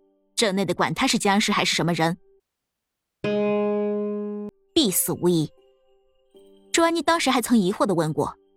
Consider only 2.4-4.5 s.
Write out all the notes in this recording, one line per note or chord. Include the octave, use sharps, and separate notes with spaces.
G#3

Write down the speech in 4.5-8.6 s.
必死无疑。周安妮当时还曾疑惑的问过